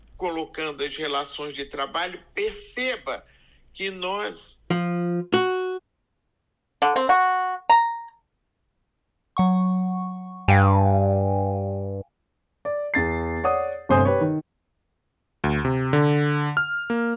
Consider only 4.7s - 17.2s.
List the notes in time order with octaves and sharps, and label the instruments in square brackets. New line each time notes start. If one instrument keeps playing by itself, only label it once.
[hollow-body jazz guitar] F3
F#4
[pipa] D3
C4
F#4
A#5
[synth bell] F#3 F#5 C#6
[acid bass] G2 [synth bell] F5 G5 G#5
[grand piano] D5
E2 A6 C7
C#5 D5 F#5 D#6
G1 C3 A3 C5 G#5 D#6
G4 B4 C#5
D#3
[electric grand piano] D2
C3
D3
F6
A#3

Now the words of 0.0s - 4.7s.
colocando as relações de trabalho, perceba que nós